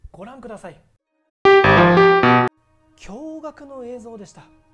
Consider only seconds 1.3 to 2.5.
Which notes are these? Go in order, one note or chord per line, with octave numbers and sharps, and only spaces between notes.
G4
G#1
F3
G4
B2